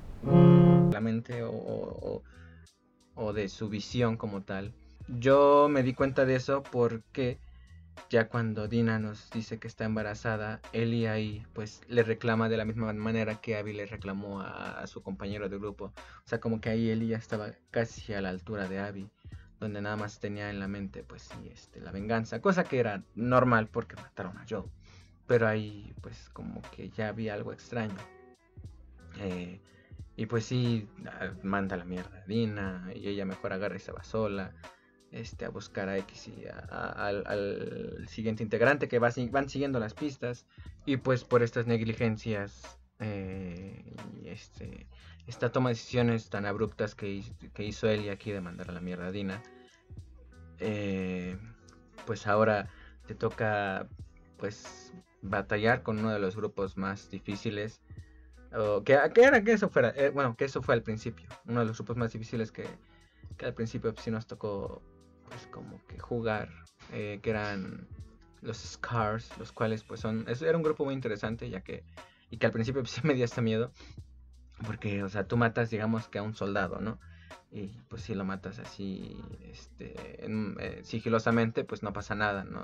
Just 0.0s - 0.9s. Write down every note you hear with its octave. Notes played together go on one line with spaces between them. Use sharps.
C#3 F3